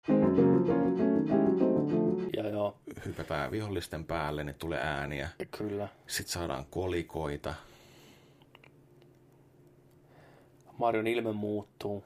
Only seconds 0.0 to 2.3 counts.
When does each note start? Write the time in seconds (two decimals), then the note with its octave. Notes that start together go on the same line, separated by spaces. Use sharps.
0.08 D#3 G#3 C4
0.22 F#2
0.37 C#3 F#3 A#3
0.53 F3
0.68 A#3 C#4 F4
0.83 F#3
0.99 A3 C#4
1.15 D#3
1.30 G#3 C#4 E4 G4
1.45 F#3
1.60 A3 C4 D#4
1.76 D3
1.91 F3 A3
2.07 F#3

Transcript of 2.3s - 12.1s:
Ja joo, hypätään vihollisten päälle, niin tulee ääniä. kyllä. Sitten saadaan kolikoita. Marion ilme muuttuu.